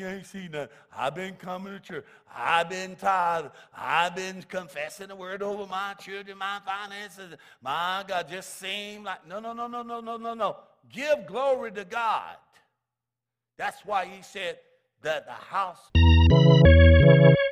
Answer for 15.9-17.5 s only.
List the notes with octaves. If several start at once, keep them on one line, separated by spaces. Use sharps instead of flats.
E2 A#5
C#3 E3 B5
E2 C#5
C#3 E3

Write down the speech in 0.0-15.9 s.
can't see nothing. I've been coming to church. I've been tired. I've been confessing the word over my children, my finances. My God, just seem like, no, no, no, no, no, no, no, no. Give glory to God. That's why he said that the house